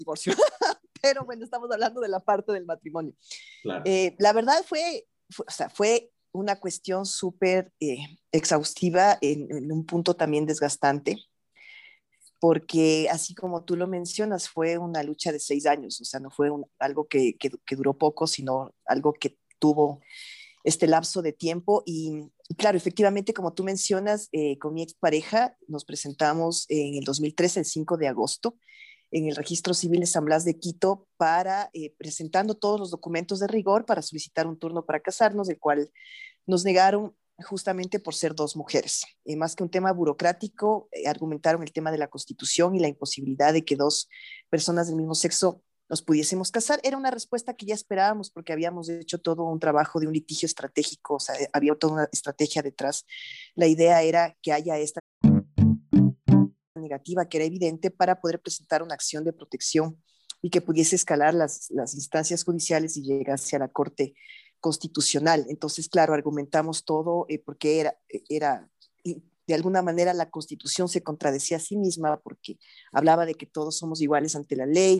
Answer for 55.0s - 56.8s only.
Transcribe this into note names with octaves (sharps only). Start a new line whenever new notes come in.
G2 D3 A3
G2 D3 A3
C3 G3 D4
C3 G3 D4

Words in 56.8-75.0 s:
negativa, que era evidente, para poder presentar una acción de protección y que pudiese escalar las, las instancias judiciales y llegase a la Corte Constitucional. Entonces, claro, argumentamos todo eh, porque era, era de alguna manera la constitución se contradecía a sí misma porque hablaba de que todos somos iguales ante la ley,